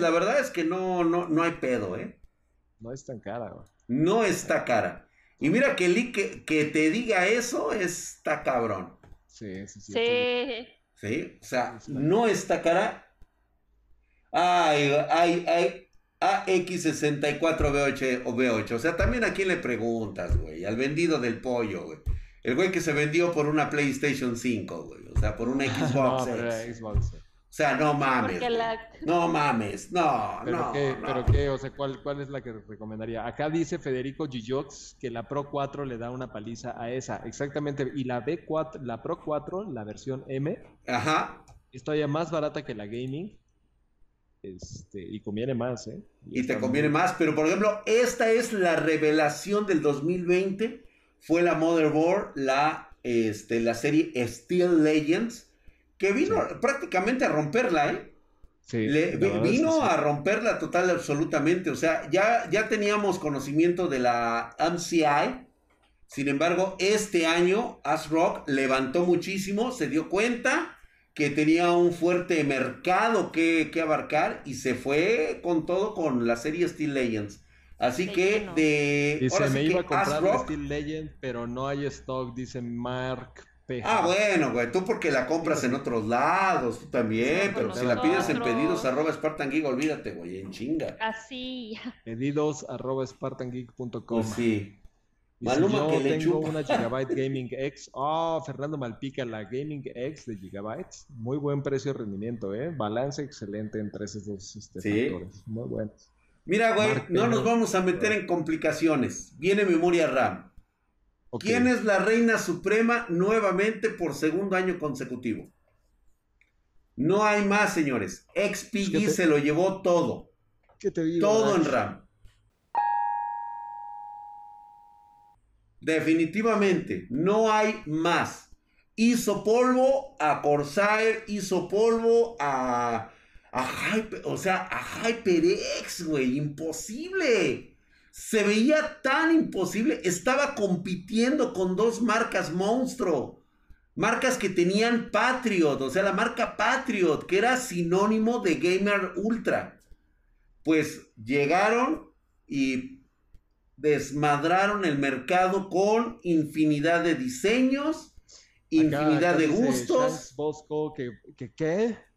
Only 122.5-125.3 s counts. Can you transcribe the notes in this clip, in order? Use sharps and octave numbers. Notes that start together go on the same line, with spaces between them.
G#5 A#5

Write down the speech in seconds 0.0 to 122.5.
la verdad es que no, no, no hay pedo, ¿eh? No es tan cara, güey. No está cara. Y mira que, li- que, que te diga eso está cabrón. Sí, sí, sí. Sí. ¿Sí? O sea, no está cara. Ay, ay, ay. AX64B8 o B8. O sea, también a quién le preguntas, güey. Al vendido del pollo, güey. El güey que se vendió por una PlayStation 5, güey. O sea, por una Xbox No, X. Xbox. O sea, no mames. La- No mames. No, Pero no. qué, no. pero qué, o sea, ¿cuál, cuál es la que recomendaría? Acá dice Federico Gijox que la Pro 4 le da una paliza a esa, exactamente. Y la B4, la Pro 4, la versión M, Ajá. es todavía más barata que la gaming. Este, y conviene más, ¿eh? Y te conviene muy- más. Pero, por ejemplo, esta es la revelación del 2020. Fue la Motherboard, la, este, la serie Steel Legends. Que vino Sí. prácticamente a romperla, ¿eh? Sí, Le- vino sí. a romperla total absolutamente. O sea, ya, ya teníamos conocimiento de la MCI. Sin embargo, este año ASRock levantó muchísimo, se dio cuenta que tenía un fuerte mercado que, que abarcar y se fue con todo con la serie Steel Legends. Así De que lleno. de Dice, ahora sí me iba a comprar la Steel Legend, pero no hay stock, dice Mark P. Ah, bueno, güey, tú porque la compras en otros lados, tú también, pero si la pides en pedidos arroba Spartan Geek, olvídate, güey, en chinga. Así. Pedidos arroba spartangeek.com. Pues sí. Dice, Maluma yo que le tengo chupa. una Gigabyte Gaming X. Ah, Fernando Malpica, la Gaming X de Gigabytes. Muy buen precio rendimiento, ¿eh? Balance excelente entre esos dos este, Sí. factores. Muy buenos. Mira, güey, no nos vamos a meter en complicaciones. Viene memoria RAM. ¿Quién es la reina suprema nuevamente por segundo año consecutivo? No hay más, señores. XPG se lo llevó todo. ¿Qué te digo, todo en RAM.